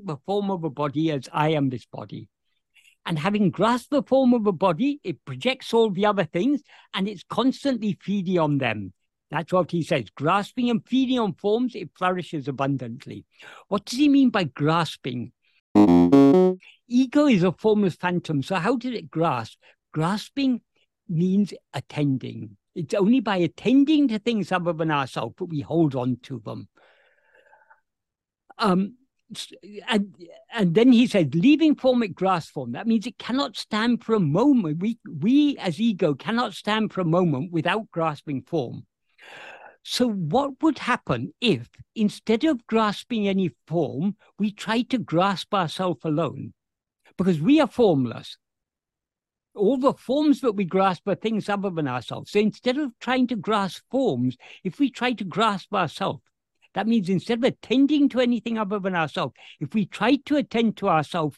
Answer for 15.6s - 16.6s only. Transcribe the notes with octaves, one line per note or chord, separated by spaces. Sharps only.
G#2
F2
C#3
F#3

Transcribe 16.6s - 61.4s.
Ego is a formless phantom. So, how did it grasp? Grasping means attending. It's only by attending to things other than ourselves that we hold on to them. Um, and and then he said, leaving form at grasp form. That means it cannot stand for a moment. We we as ego cannot stand for a moment without grasping form. So what would happen if instead of grasping any form, we try to grasp ourselves alone? Because we are formless. All the forms that we grasp are things other than ourselves. So instead of trying to grasp forms, if we try to grasp ourselves, that means instead of attending to anything other than ourselves, if we try to attend to ourselves,